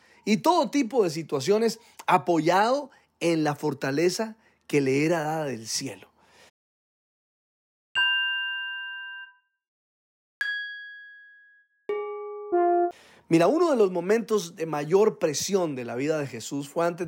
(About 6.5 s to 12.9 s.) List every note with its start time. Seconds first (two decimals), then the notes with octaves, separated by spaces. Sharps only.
7.95 B5 G6 F7
10.41 G#6
11.89 G#4
12.52 F4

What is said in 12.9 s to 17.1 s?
Mira, uno de los momentos de mayor presión de la vida de Jesús fue antes